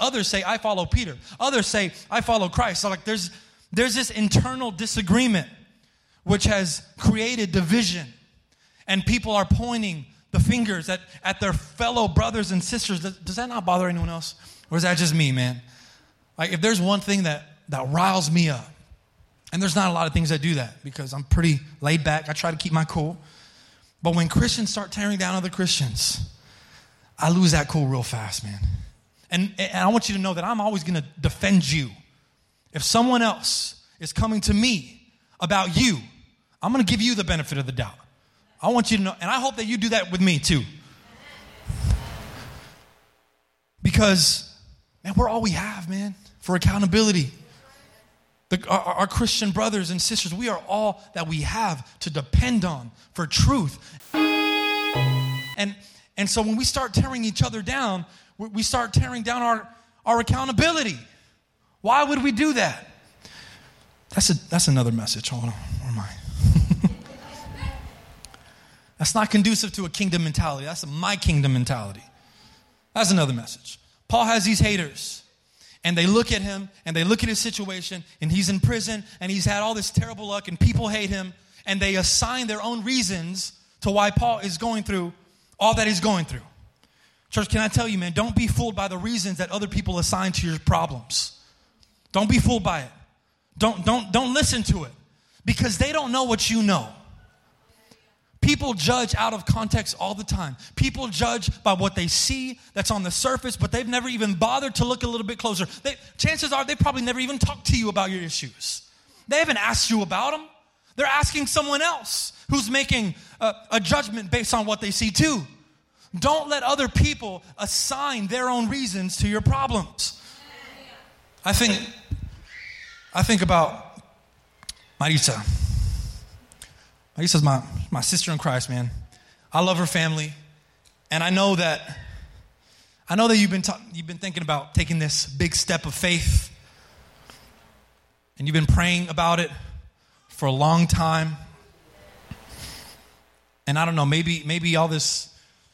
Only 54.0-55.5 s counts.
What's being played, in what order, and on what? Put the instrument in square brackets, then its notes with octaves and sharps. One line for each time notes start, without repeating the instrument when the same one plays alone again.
[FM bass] D#4 [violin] G#4 D#7
[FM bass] C3 [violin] B5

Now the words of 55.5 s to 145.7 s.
And, and so when we start tearing each other down, we, start tearing down our, our accountability. Why would we do that? That's, a, that's another message. Hold on. Where am I? That's not conducive to a kingdom mentality. That's a my kingdom mentality. That's another message. Paul has these haters. And they look at him and they look at his situation and he's in prison and he's had all this terrible luck and people hate him and they assign their own reasons to why Paul is going through all that he's going through. Church, can I tell you, man, don't be fooled by the reasons that other people assign to your problems. Don't be fooled by it. Don't, don't, don't listen to it because they don't know what you know. People judge out of context all the time. People judge by what they see that's on the surface, but they've never even bothered to look a little bit closer. They, chances are they probably never even talked to you about your issues. They haven't asked you about them. They're asking someone else who's making a, a judgment based on what they see too. Don't let other people assign their own reasons to your problems. I think, I think about Marisa. Lisa's my, my sister in Christ, man. I love her family. And I know that I know that you've been ta- you've been thinking about taking this big step of faith. And you've been praying about it for a long time. And I don't know, maybe maybe all this